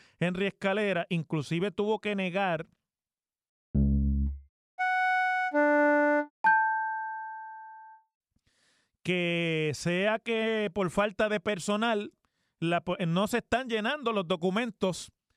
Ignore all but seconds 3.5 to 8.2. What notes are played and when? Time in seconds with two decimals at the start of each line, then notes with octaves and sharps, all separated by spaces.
3.75 C#2
4.79 F#5
5.53 D4
6.44 A5 G6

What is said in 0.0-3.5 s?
Henry Escalera, inclusive tuvo que negar